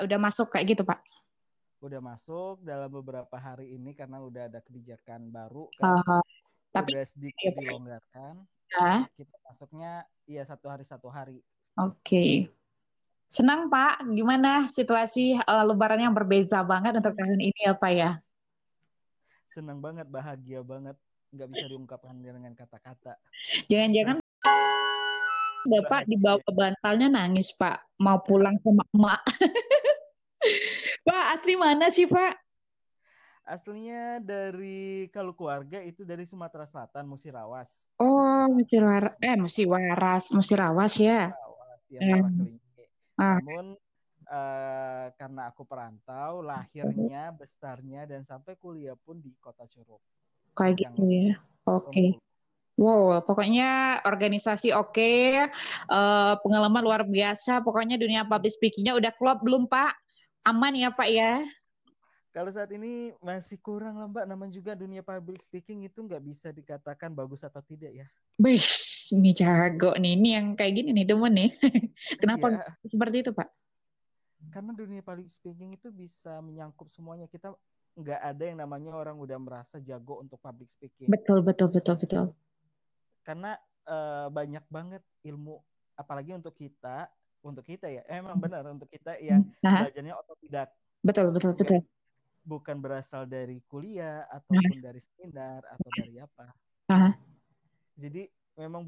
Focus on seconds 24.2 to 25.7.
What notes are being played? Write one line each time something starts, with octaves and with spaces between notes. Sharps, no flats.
G#4 C#5 B5 F#6
E6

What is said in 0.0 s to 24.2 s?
udah masuk kayak gitu, Pak? Udah masuk dalam beberapa hari ini karena udah ada kebijakan baru kan. Uh, tapi udah sedikit iya, dilonggarkan. Uh. Kita masuknya iya satu hari satu hari. Oke. Senang Pak, gimana situasi uh, Lebaran yang berbeza banget untuk tahun ini ya Pak ya? Senang banget, bahagia banget, nggak bisa diungkapkan dengan kata-kata. Jangan-jangan